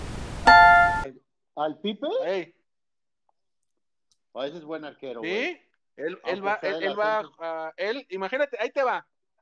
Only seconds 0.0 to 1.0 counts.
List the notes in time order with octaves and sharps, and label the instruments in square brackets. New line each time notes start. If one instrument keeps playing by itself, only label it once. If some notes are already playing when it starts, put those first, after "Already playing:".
[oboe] F5 [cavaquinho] A5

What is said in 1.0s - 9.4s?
Al, al Pipe, Ey, o ese es buen arquero. ¿Sí? Él, él va, él, él va, él, imagínate, ahí te va.